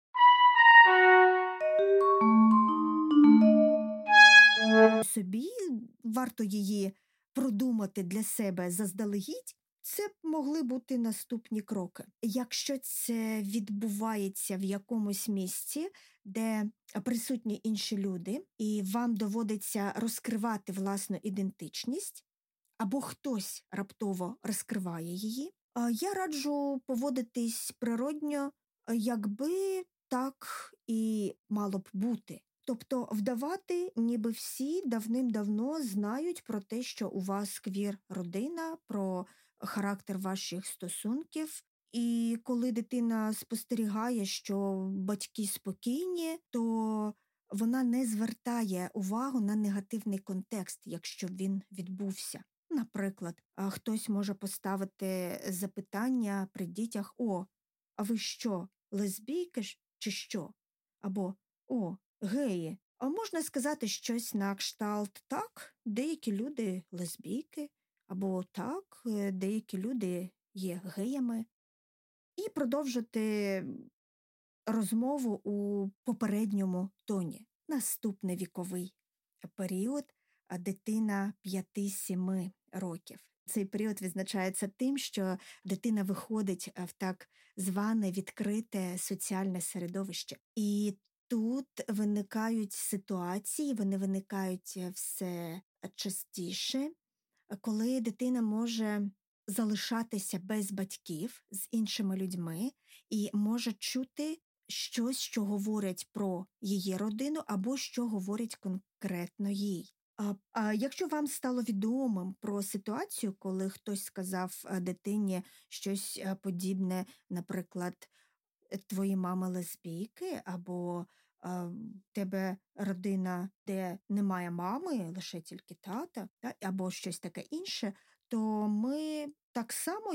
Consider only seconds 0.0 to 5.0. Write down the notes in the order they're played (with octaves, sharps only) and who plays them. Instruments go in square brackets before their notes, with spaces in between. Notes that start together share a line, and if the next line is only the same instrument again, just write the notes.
[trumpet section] B5
A#5
F#4
[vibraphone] D#5
G4
C#6
A3
C6
D#4
D4
A3
D#5
[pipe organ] G#5
A3